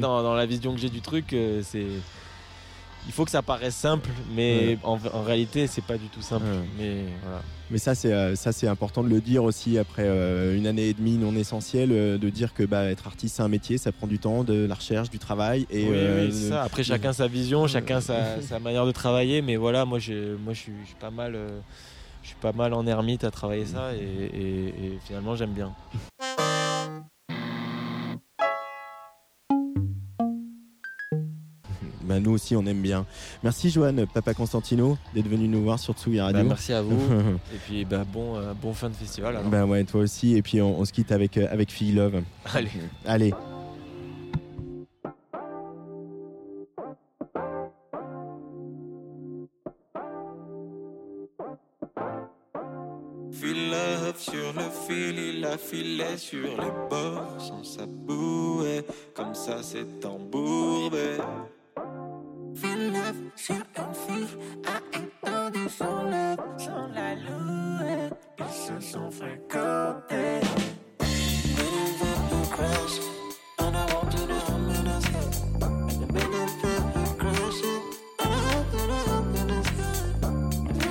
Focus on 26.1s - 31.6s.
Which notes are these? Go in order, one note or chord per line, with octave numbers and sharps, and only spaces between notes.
C4
D#3 C4 D5
E2 A#2
C#5 E5 G#5
C#4
G2
A#3
G6
G#6
D#3